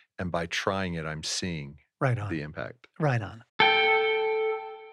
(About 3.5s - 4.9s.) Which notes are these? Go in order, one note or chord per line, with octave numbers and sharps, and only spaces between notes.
A4 G5